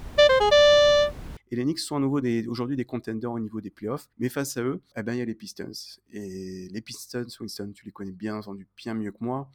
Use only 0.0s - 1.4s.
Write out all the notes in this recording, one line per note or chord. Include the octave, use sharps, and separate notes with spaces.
D5
C5
G#4
D5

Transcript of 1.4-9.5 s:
Et les Knicks sont à nouveau aujourd'hui des contenders au niveau des playoffs. Mais face à eux, eh ben, il y a les Pistons. Et les Pistons, Winston, tu les connais bien entendu bien mieux que moi.